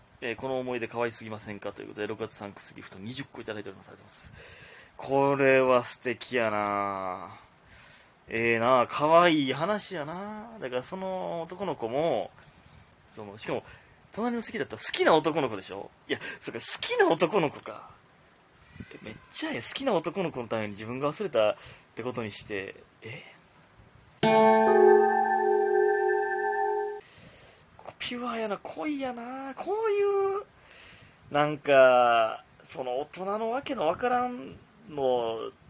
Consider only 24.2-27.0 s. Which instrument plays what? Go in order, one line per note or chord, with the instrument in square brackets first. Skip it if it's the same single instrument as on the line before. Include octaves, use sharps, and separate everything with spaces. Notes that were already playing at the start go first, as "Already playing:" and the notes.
[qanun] A3 [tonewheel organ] G5 A5
[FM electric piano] F#4 G#4